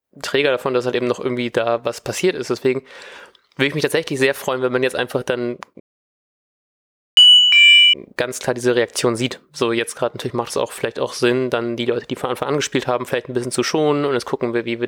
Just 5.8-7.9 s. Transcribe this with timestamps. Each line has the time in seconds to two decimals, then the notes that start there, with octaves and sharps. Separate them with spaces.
7.17 F#7
7.52 D7